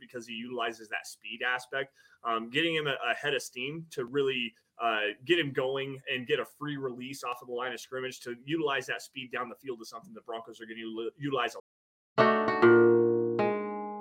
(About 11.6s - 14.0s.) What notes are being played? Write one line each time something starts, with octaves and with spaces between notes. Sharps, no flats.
A3 D4 D#4 F#4
F#4
A#2
G#3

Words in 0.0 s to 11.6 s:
because he utilizes that speed aspect, um, getting him ahead of steam to really uh, get him going and get a free release off of the line of scrimmage to utilize that speed down the field is something the Broncos are going to utilize a